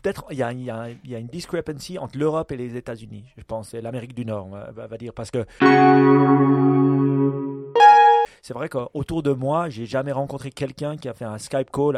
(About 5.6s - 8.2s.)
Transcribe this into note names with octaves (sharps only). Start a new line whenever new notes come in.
C#3 F#4 C#6
A#4 G#5